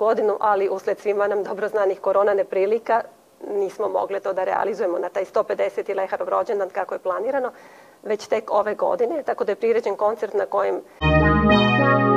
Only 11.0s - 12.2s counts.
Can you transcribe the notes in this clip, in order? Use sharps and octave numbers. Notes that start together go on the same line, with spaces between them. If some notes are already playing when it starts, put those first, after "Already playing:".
Already playing: D2 D#3 D#5
G#3
B2 D#5
C#4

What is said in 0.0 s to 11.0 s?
godinu, ali usled svima nam dobro znanih korona neprilika, nismo mogli to da realizujemo na taj 150. Leharov rođendan kako je planirano. već tek ove godine, tako da je priređen koncert na kojem